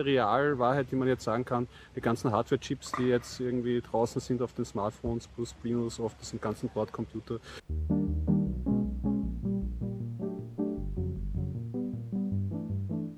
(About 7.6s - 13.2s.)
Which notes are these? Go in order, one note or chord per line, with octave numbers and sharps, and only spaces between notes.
D#2
D#3 G3 A#3 D4
D#2
D#3 G3 A#3 D4
B1
B2 G#3 C#4
B1
B2 G#3 C#4
A#1
A#2 G3
A#1
A#2 G3
A#2
F#3 A3 D4 G4
A#2
F#3 A3 D4 G4
G1
F2 C#3 F#3
G1
F2 C#3 F#3
A#2
G3 B3
A#2
G3 B3
G2
E3 A3 D4
G2
E3 A3 D4